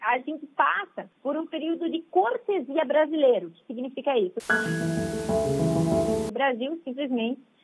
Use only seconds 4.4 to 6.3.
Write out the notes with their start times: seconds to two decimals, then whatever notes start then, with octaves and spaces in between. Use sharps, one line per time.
4.49 A3 F#6 G#6
4.65 E3
4.81 E3
4.97 D2
5.13 A3
5.29 D2
5.45 C#3
5.59 E3
5.75 E3
5.91 D2
6.07 A3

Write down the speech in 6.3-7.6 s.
O Brasil simplesmente